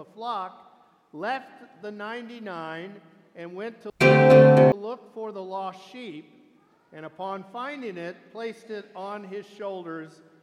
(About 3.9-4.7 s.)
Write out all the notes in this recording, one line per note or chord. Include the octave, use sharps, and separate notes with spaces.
D3 A3 C4 G4
D3 A3 C4
C3